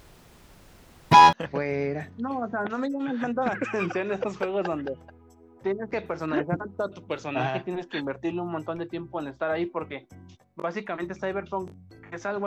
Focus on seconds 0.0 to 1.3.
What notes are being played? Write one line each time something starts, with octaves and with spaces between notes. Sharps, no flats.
E2 G#5 B5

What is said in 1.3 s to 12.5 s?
fuera. no, o sea, no me llaman tanto la atención esos juegos donde tienes que personalizar tanto a tu personaje, Ajá. tienes que invertirle un montón de tiempo en estar ahí, porque básicamente Cyberpunk es algo